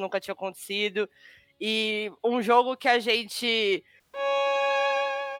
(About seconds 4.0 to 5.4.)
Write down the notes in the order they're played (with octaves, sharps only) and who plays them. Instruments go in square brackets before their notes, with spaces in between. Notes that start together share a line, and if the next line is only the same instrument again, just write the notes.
[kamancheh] C#5 G#5